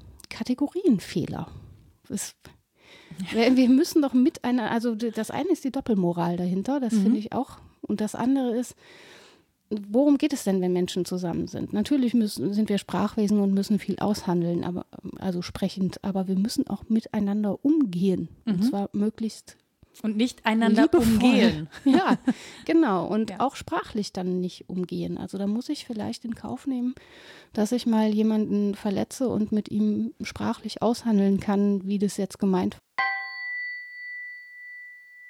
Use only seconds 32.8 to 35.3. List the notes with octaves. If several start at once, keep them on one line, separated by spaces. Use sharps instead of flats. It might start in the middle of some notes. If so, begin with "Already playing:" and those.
G5 C6 B6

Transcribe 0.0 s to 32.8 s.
Kategorienfehler. Es, wir, müssen doch mit einer, also das eine ist die Doppelmoral dahinter, das finde ich auch. Und das andere ist, worum geht es denn, wenn Menschen zusammen sind? Natürlich müssen, sind wir Sprachwesen und müssen viel aushandeln, aber, also sprechend, aber wir müssen auch miteinander umgehen. Und zwar möglichst Und nicht einander liebevoll. umgehen. Ja, genau. Und Ja. auch sprachlich dann nicht umgehen. Also da muss ich vielleicht in Kauf nehmen, dass ich mal jemanden verletze und mit ihm sprachlich aushandeln kann, wie das jetzt gemeint